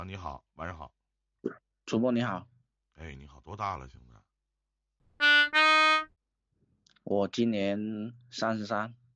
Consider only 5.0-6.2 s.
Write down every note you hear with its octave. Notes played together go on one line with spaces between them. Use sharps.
D4
D#4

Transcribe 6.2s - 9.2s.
我今年三十三，